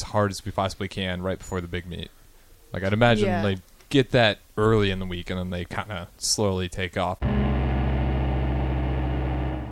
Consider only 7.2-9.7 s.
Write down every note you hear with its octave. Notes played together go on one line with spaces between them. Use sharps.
C2 A#2 G#3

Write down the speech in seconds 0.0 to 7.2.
hard as we possibly can right before the big meet. Like I'd imagine Yeah. they get that early in the week and then they kind of slowly take off.